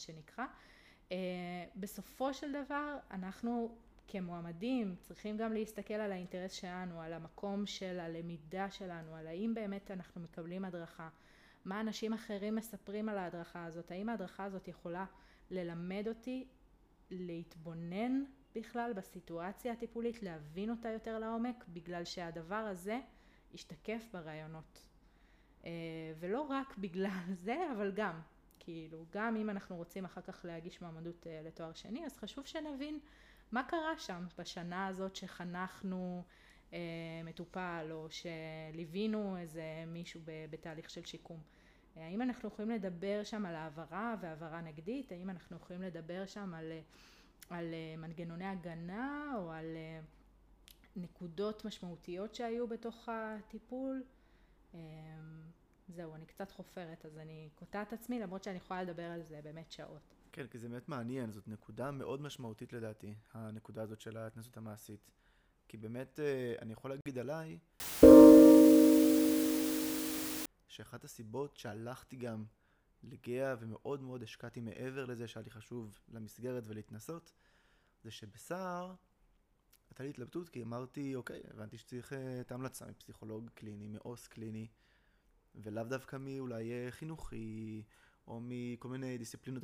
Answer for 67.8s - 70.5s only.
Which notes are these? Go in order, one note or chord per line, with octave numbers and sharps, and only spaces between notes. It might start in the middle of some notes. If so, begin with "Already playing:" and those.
C4 D#4 A#4 C5 D5